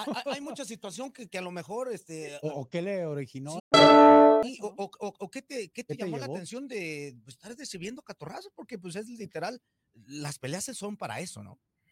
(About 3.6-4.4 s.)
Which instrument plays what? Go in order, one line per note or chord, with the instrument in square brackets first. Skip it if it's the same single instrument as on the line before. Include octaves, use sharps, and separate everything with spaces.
[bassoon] A3 [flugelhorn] D4 [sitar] E5